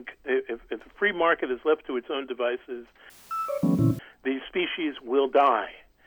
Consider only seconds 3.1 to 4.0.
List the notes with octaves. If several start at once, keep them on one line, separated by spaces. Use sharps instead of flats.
E6
C#5 D5
D#3 F3 G3 A3 B3 C#4
A#2 D3 E3 C4 C#4 E4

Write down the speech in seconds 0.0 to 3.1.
if, if the free market is left to its own devices,